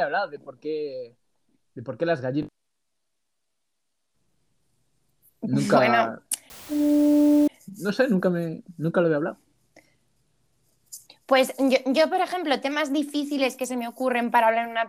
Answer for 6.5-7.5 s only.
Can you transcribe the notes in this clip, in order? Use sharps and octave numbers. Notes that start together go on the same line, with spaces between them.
D4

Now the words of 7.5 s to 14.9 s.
No sé, nunca, me, nunca lo he hablado. Pues yo, yo, por ejemplo, temas difíciles que se me ocurren para hablar en una